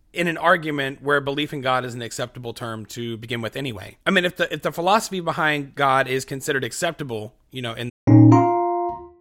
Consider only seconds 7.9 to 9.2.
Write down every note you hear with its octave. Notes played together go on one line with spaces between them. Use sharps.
A#2 C#4 D#4
F4 F5 A#5 C6